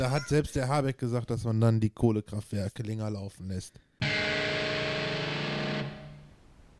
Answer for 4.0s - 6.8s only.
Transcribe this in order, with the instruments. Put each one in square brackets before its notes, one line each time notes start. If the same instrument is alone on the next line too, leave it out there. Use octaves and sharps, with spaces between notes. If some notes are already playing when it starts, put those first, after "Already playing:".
[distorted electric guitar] D3 G#3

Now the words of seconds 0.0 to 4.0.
Da hat selbst der Habeck gesagt, dass man dann die Kohlekraftwerke länger laufen lässt.